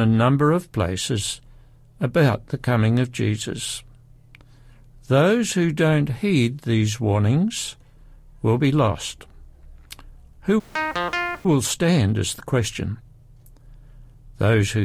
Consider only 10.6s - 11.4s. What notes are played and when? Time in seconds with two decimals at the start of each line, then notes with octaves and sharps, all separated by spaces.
10.75 D#4
10.96 F3
11.13 F4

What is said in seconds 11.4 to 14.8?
will stand is the question. Those who